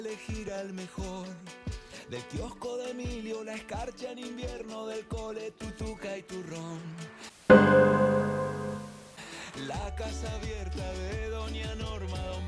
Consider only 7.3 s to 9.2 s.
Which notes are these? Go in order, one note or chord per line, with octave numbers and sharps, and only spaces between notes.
G1 G#3 C5 F#6